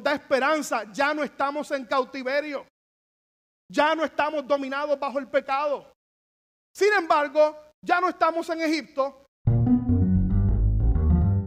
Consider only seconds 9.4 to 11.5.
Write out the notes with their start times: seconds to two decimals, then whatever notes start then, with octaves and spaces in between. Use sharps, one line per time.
9.47 A#2
9.66 B3
9.89 F#2
10.02 F#3
10.15 F#1
10.30 G2
10.48 G#1
10.80 A1
10.95 D#2
11.10 F3
11.21 G2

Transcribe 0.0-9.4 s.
da esperanza. Ya no estamos en cautiverio, ya no estamos dominados bajo el pecado. Sin embargo, ya no estamos en Egipto,